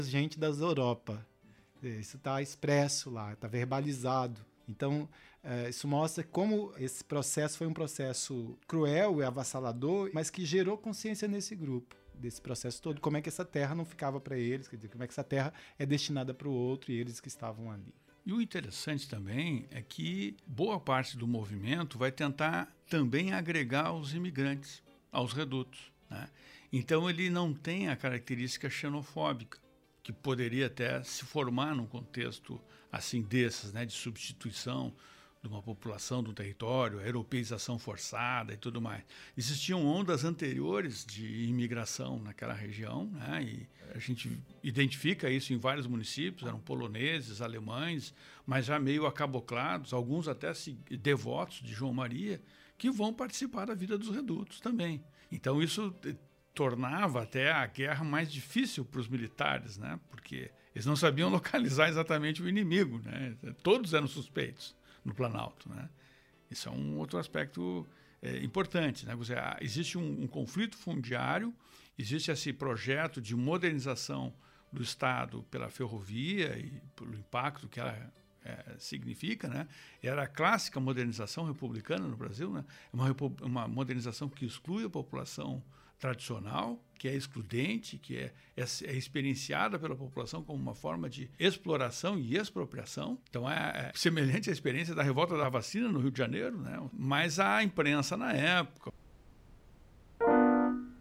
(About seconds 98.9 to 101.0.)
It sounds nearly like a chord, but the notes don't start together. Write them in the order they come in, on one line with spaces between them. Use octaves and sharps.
A#4 F4 D4 B3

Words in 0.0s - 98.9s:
gente das Europa. Isso está expresso lá, está verbalizado. Então, é, isso mostra como esse processo foi um processo cruel e avassalador, mas que gerou consciência nesse grupo desse processo todo, como é que essa terra não ficava para eles, quer dizer, como é que essa terra é destinada para o outro e eles que estavam ali. E o interessante também é que boa parte do movimento vai tentar também agregar os imigrantes aos redutos. Né? Então ele não tem a característica xenofóbica que poderia até se formar num contexto assim desses, né, de substituição de uma população do território, a europeização forçada e tudo mais. Existiam ondas anteriores de imigração naquela região, né? e a gente identifica isso em vários municípios, eram poloneses, alemães, mas já meio acaboclados, alguns até devotos de João Maria, que vão participar da vida dos redutos também. Então isso tornava até a guerra mais difícil para os militares, né? porque eles não sabiam localizar exatamente o inimigo, né? todos eram suspeitos no Planalto. Né? Isso é um outro aspecto é, importante. Né? Você, ah, existe um, um, conflito fundiário, existe esse projeto de modernização do Estado pela ferrovia e pelo impacto que ela é, significa. Né? Era a clássica modernização republicana no Brasil, né? É uma, uma modernização que exclui a população tradicional, que é excludente, que é, é, é, experienciada pela população como uma forma de exploração e expropriação. Então é, é, semelhante à experiência da revolta da vacina no Rio de Janeiro, né? mas a imprensa na época,